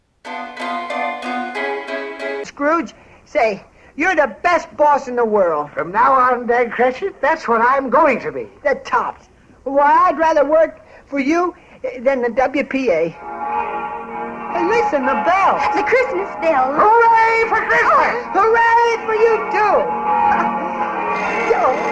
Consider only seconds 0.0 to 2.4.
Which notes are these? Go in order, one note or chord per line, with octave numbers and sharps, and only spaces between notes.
B3 D4 F4
B3 D4 F4
B3 D4 F4
B3 D4 F4
C#4 E4 G#4
C#4 E4 G#4
C#4 E4 G#4